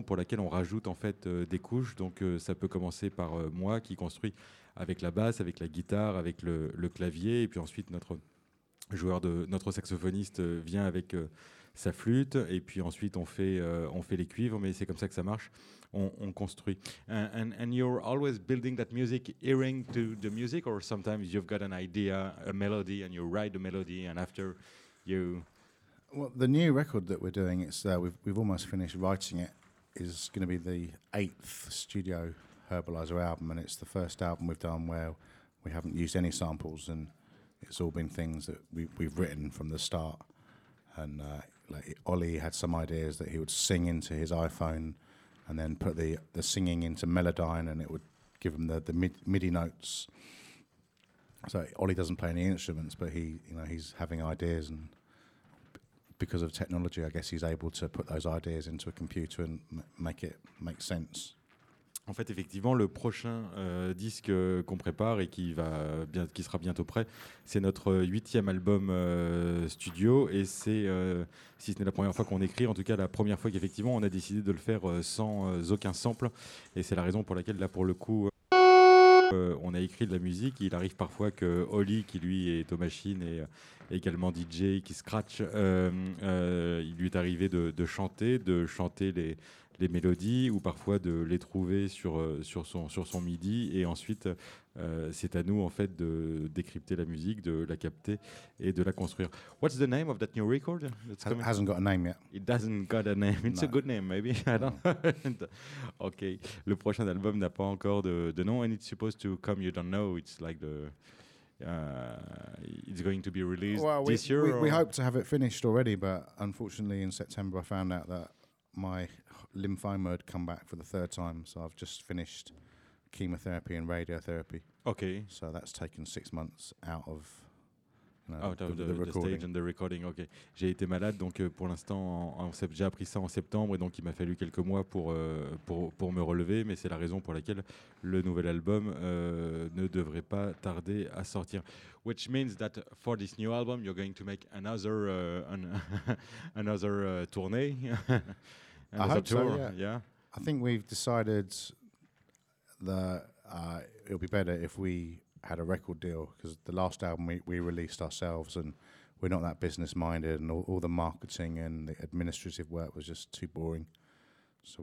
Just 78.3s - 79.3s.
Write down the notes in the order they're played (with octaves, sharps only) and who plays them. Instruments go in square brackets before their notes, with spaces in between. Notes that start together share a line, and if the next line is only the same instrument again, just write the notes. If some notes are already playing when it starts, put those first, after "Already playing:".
[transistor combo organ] F#4